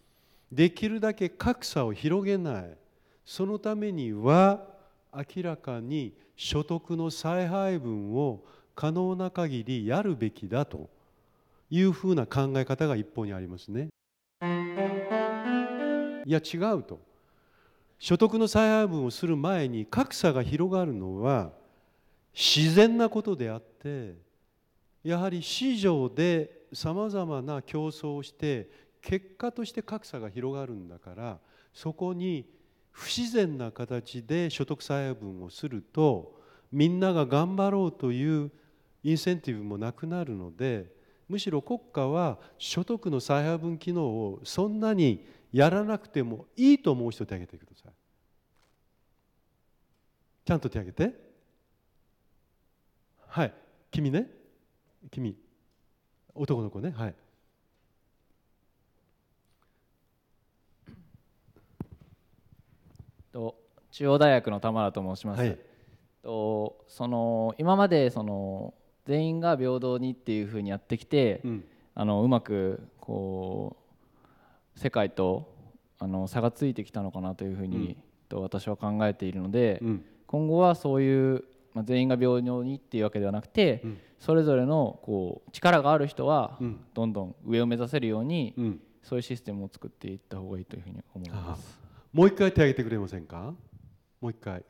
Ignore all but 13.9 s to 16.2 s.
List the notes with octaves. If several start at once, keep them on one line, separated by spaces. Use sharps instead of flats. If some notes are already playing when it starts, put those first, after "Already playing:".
F3
G3
A3
B3
D4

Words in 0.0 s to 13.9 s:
できるだけ格差を広げないそのためには明らかに所得の再配分を可能な限りやるべきだというふうな考え方が一方にありますね。